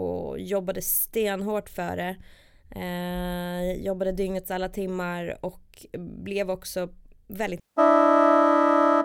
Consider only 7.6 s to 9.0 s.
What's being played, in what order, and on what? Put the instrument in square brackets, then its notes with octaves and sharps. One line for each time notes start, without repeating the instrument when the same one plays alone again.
[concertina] D4 E4 D#5 E5